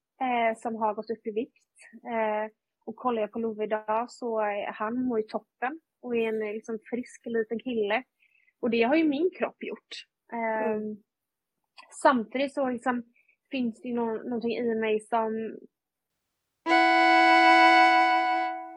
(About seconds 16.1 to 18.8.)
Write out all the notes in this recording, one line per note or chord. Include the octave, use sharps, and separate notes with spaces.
E4 F#5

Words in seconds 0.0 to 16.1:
eh, som har gått upp i vikt. Eh, och kollar jag på Love idag så är han mår ju toppen och är en liksom, frisk liten kille. Och det har ju min kropp gjort. Mm. Um, samtidigt så liksom, finns det no någonting i mig som...